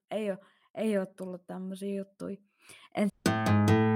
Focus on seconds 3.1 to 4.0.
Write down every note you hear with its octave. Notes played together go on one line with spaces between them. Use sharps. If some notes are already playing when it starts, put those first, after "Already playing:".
A2
G#2
A2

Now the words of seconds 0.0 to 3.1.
Ei ole, ei ole tullut tämmöisiä juttuja. En